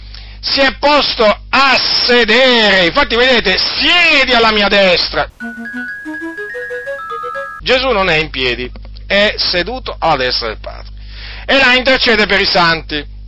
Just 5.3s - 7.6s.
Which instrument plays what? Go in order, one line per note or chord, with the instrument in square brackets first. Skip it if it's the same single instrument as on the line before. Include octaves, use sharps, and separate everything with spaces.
[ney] A#3 [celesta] F#6
[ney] A#3
[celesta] G#6
[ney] B3
[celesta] F#6
G#6
[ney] D#4
[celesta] G#6
[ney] E4
[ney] G#4 [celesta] G#6
[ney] B4 [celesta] A#6
[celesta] G#6
[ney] B4
[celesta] G#6
[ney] C#5 [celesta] G#6
[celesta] E6
[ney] A#4 [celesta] D#6
[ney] B4 [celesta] E6
[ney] C#5 [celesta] G#6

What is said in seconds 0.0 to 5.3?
Si è posto a sedere. Infatti, vedete, siedi alla mia destra.